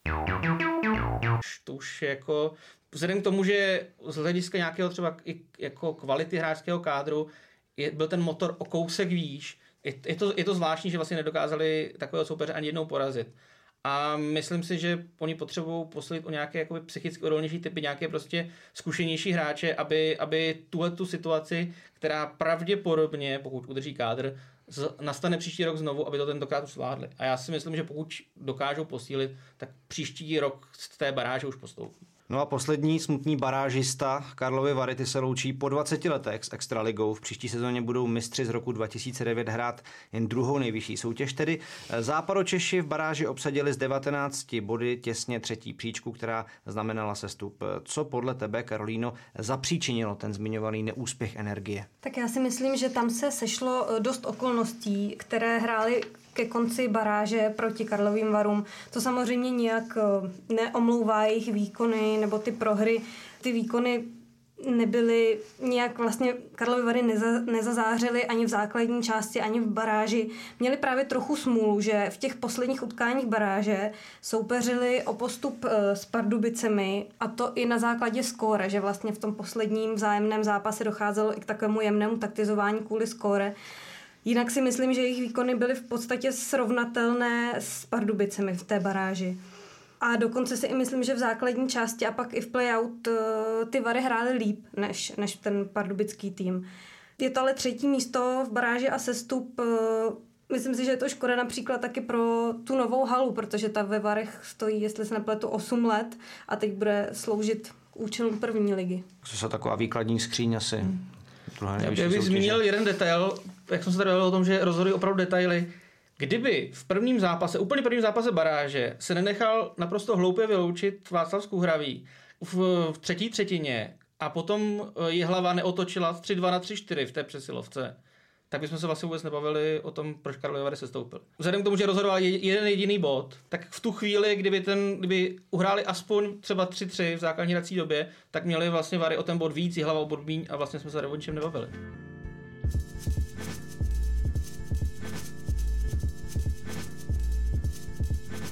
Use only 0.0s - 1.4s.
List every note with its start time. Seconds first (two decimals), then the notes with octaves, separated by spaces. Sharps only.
0.05 D#2
0.27 F#2
0.43 E3
0.60 E4
0.83 A3
0.94 A#1
1.22 A#2